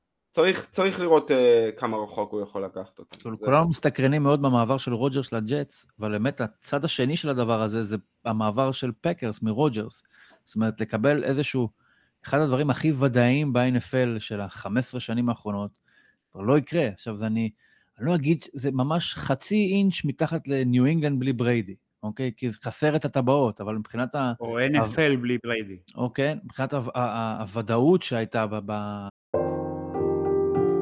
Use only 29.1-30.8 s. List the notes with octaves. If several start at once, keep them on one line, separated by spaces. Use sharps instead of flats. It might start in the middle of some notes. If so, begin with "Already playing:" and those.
F2 D#3 C5
F2 D#3 G4
G4
D3 F3 G4